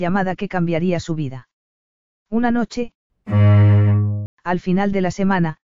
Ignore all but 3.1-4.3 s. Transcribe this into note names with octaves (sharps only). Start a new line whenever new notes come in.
G#2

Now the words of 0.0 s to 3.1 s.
llamada que cambiaría su vida. Una noche,